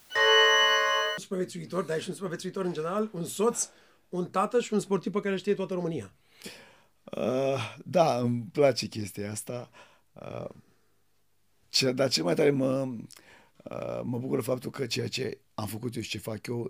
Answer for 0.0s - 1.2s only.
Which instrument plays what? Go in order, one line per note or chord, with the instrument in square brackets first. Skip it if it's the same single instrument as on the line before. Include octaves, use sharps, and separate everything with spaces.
[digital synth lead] A4 [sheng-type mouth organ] C#5 D#5 C6 [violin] F#6 [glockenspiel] A#6